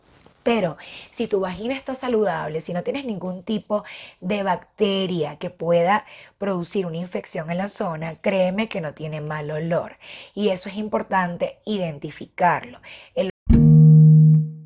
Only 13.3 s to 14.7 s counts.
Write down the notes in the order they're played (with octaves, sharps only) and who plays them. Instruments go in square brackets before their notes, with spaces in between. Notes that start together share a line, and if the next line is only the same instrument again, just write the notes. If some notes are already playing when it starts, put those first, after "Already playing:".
[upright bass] D#3 A#3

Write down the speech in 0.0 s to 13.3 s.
Pero si tu vagina está saludable, si no tienes ningún tipo de bacteria que pueda producir una infección en la zona, créeme que no tiene mal olor. Y eso es importante identificarlo. El